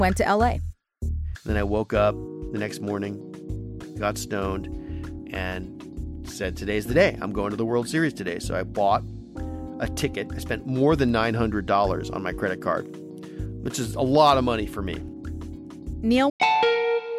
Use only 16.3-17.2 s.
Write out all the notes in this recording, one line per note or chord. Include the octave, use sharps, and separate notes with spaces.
F#5 A5
A#4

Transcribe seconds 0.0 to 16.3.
went to LA. Then I woke up the next morning, got stoned, and said, Today's the day. I'm going to the World Series today. So I bought a ticket. I spent more than $900 on my credit card, which is a lot of money for me. Neal